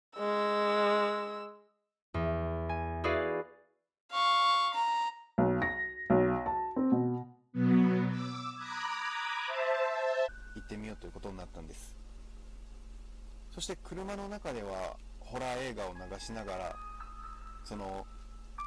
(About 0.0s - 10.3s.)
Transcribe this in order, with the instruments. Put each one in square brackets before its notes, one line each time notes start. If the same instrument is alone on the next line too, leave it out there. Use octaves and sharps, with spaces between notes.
[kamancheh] G#3 E6
[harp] E2
G#5
E4 F#4 G#4 B4 D5 F5
[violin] F5 C#6
A#5
[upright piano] B1
A#6
B1
A5
C4
B2
[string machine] B2 F#3 B3
D6 E6
A#5 B5 D6 D#6 F#6 G#6
C5 E5 A5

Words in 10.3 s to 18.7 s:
行ってみようということになったんです。そして車の中ではホラー映画を流しながらその